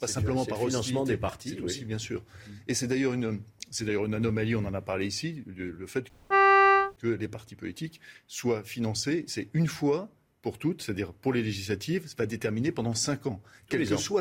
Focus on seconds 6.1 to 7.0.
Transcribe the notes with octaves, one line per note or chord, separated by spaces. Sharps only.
G4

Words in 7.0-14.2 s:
que les partis politiques soient financés, c'est une fois pour toutes, c'est-à-dire pour les législatives, ça va déterminer pendant cinq ans, quel que, soit